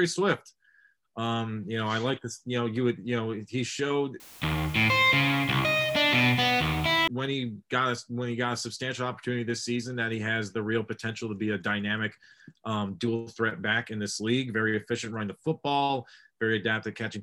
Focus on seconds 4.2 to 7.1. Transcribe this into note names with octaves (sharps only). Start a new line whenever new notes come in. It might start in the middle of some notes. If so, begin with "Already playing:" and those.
D#2
A2
C5
C#3
C2
D#5
D4
B2
B3
D#2
E4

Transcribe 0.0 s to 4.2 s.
Swift. Um, you know, I like this. You know, you would, you know, he showed